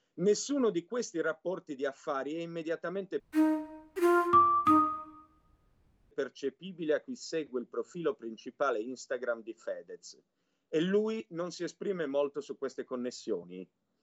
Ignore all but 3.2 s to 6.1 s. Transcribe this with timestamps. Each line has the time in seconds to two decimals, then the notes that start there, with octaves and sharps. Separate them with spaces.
3.34 D#4
3.96 G4
4.00 F4
4.33 D6
4.67 D#4 D#6